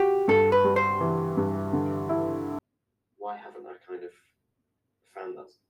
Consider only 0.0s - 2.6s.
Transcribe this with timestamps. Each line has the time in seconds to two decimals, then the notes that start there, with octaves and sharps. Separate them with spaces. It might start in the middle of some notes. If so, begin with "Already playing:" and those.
Already playing: F#4 G4
0.28 G2 A4
0.52 B4
0.64 G3
0.76 C5
1.00 E3
1.37 G2
1.73 D3
2.09 E4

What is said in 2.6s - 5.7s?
why haven't I kind of found that